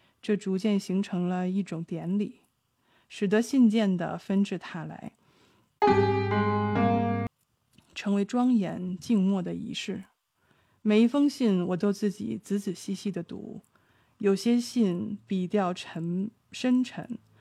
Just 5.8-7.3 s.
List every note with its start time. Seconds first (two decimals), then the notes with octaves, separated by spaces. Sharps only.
5.82 G#4
5.87 G#2 G3 C4 G4
6.31 G#3
6.75 G#2 G3 A#3 C4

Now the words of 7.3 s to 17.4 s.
成为庄严静默的仪式。每一封信我都自己仔仔细细的读，有些信笔调沉深沉，